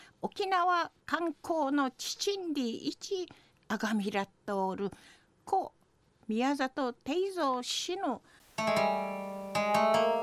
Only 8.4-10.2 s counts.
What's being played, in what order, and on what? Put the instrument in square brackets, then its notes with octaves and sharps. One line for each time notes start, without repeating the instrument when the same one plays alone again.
[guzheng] A3
G#3
G3
G#3
A3
A#3